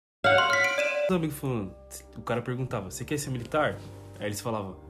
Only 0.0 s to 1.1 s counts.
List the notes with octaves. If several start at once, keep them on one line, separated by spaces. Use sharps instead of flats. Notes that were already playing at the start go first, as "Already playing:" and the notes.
C#5 F5 F#5
C6
F6 B6
D7
D5 D#7 E7